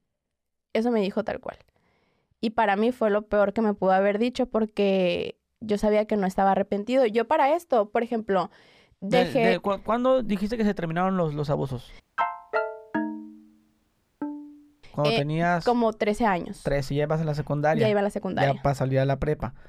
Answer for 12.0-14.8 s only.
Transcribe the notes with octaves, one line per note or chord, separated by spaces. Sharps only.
F5 A5 A#5 C6 E6 G6
A4 D#5 E5 A5 F6
A3 D#4 A#5 G#6
D4